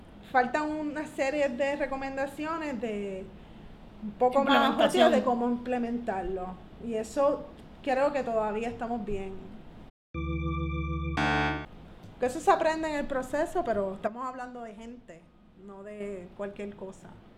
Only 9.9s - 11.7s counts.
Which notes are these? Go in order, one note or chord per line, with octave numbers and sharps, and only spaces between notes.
D2 E3 D6
D2 D#4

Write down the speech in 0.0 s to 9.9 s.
faltan una serie de recomendaciones de un poco más de cómo implementarlo. Y eso creo que todavía estamos bien.